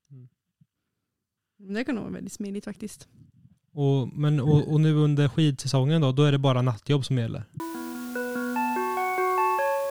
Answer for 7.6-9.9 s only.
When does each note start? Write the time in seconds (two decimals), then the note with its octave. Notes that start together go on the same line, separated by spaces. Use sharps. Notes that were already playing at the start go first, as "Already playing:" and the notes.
Already playing: E4
7.75 B3
7.95 B3
8.16 B4
8.36 B3
8.56 A5
8.76 F#4
8.97 F#5
9.18 F#4
9.38 A5
9.59 C#5